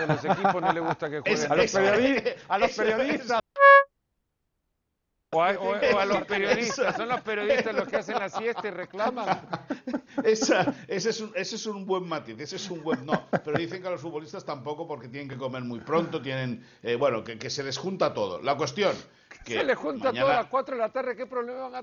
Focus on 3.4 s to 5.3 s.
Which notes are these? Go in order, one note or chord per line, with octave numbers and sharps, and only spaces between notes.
C#5